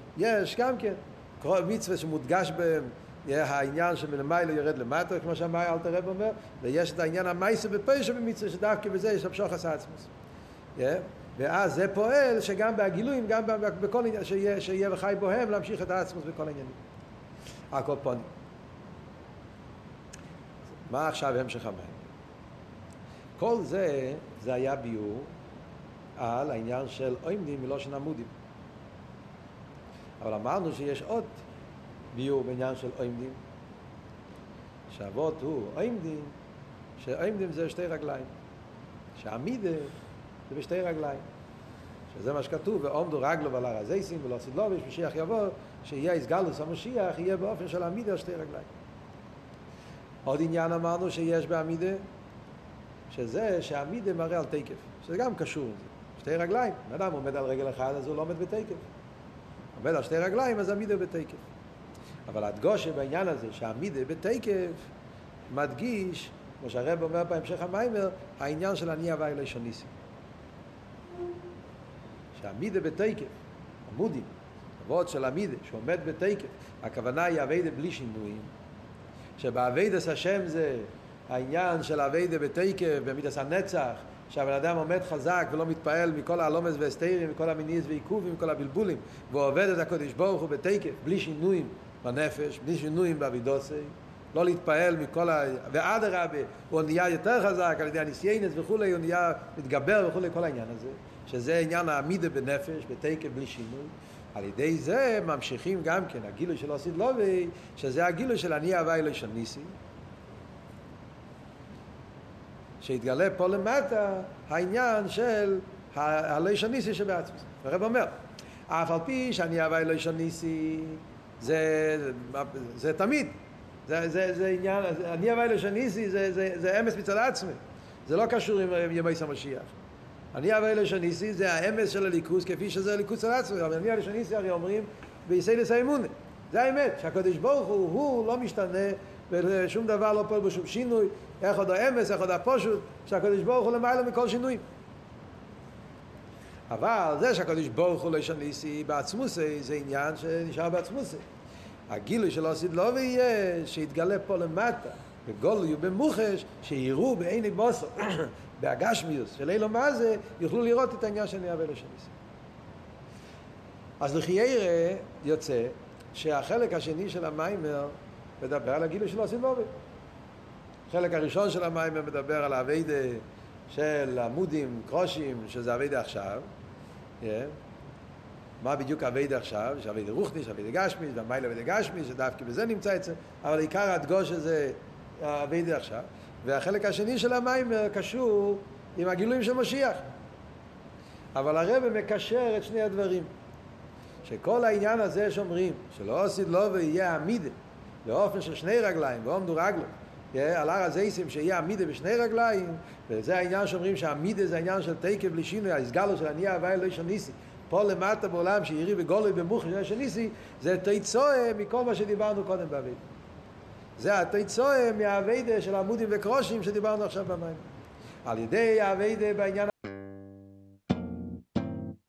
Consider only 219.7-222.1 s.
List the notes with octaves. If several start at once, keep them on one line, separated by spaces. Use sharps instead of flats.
G2
B1 F2 A#3
F#2 A2 D#3 C4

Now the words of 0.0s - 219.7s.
יש גם כן מצווה שמודגש בהם העניין שמלמעלה יורד למטה, כמו שהמאי אלתר רב אומר, ויש את העניין המייסה בפשע במצווה, שדווקא בזה יש המשוך הסעצמוס. Yeah. ואז זה פועל שגם בהגילויים, גם בכל עניין, שיהיה, שיהיה וחי בוהם, להמשיך את העצמוס בכל העניינים. הקופונים. מה עכשיו המשך המים? כל זה, זה היה ביור על העניין של עומדים מלושן עמודים. אבל אמרנו שיש עוד ביור בעניין של עומדים. שהאבות הוא עומדים, שעומדים זה שתי רגליים. שעמידה זה בשתי רגליים. שזה מה שכתוב, ועומדו רגלו ועל הר הזייסים ולא סדלוביש, משיח יבוא, שיהיה איסגלוס המשיח, יהיה באופן של עמידה על שתי רגליים. עוד עניין אמרנו שיש בעמידה, שזה שעמידה מראה על תקף, שזה גם קשור לזה. שתי רגליים, בן אדם עומד על רגל אחד אז הוא לא עומד בתקף. עומד על שתי רגליים אז עמידה בתקף. אבל הדגושה בעניין הזה שהעמידה בתקף מדגיש, כמו שהרב אומר בהמשך המיימר, העניין של אני הווי לשניסי. שעמידה בתקף, עמודים, עבוד של עמידה, שעומד בתקף, הכוונה היא אביידה בלי שינויים, שבאביידס השם זה העניין של אביידה בתקף, במידס הנצח, שהבן אדם עומד חזק ולא מתפעל מכל הלומס והסתירים, מכל המיניס ועיכובים, מכל הבלבולים, והוא עובד את הקודש ברוך הוא בתקף, בלי שינויים בנפש, בלי שינויים באבידוסי, לא להתפעל מכל ה... ואדרבה, הוא נהיה יותר חזק על ידי הניסיינס וכולי, הוא נהיה מתגבר וכולי, כל העניין הזה, שזה עניין העמידה בנפש, בתקף בלי שינוי. על ידי זה ממשיכים גם כן, הגילוי של אוסיד לובי, שזה הגילוי של אני הווי לא של ניסי. שהתגלה פה למטה העניין של הלא ניסי שבעצמו. הרב אומר, אף על פי שאני הווי לא ניסי, זה, זה תמיד, זה, זה, זה עניין, אני הווי לא ניסי זה, זה, זה אמס מצד עצמי, זה לא קשור עם ימי המשיח. אני הווי לא ניסי זה האמס של הליכוס כפי שזה הליכוס של עצמי, אבל אני הווי ניסי הרי אומרים ביסיידס האמונה. זה האמת, שהקדוש ברוך הוא, הוא לא משתנה ושום דבר לא פועל בשום שינוי, איך עוד האמס, איך עוד הפושוט, שהקדוש ברוך הוא למעלה מכל שינוי. אבל זה שהקדוש ברוך הוא לא ישניסי בעצמוסי, זה עניין שנשאר בעצמוסי. הגילוי של עשית לא ויהיה שיתגלה פה למטה, בגולוי ובמוחש, שיראו בעיני בוסר, בהגשמיוס של אילו מה זה, יוכלו לראות את העניין של נהיה לשניסי. אז לחיירה יוצא שהחלק השני של המיימר מדבר על הגילוי של לא החלק הראשון של המיימר מדבר על האביידה של עמודים, קרושים, שזה אביידה עכשיו. Yeah. מה בדיוק אביידה עכשיו? יש אביידה רוחניש, אביידה גשמיש, והמיילה אביידה גשמיש, שדווקא בזה נמצא אצל, אבל עיקר הדגוש הזה אביידה עכשיו. והחלק השני של המיימר קשור עם הגילויים של משיח. אבל הרב מקשר את שני הדברים. שכל העניין הזה שאומרים, שלא עשית לו ויהיה עמידה, באופן של שני רגליים, ועומדו רגלו, על הר הזייסים שיהיה עמידה בשני רגליים, וזה העניין שאומרים שהעמידה זה העניין של תקף בלי שינוי, ההסגלו של אני הווי לא ישניסי. פה למטה בעולם שירי בגולוי במוחי של שניסי, זה תיצואה מכל מה שדיברנו קודם באבידה. זה התיצואה מהאבידה של עמודים וקרושים שדיברנו עכשיו במים. על ידי האבידה בעניין